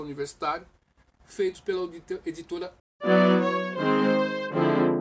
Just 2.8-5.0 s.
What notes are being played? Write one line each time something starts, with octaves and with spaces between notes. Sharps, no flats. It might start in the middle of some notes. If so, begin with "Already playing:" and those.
F#3 B3 E4 D5
C#5
D#3 G#3 C4 C5
D3 F3 G#3 C4 E4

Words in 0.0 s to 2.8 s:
universitário, feito pela editora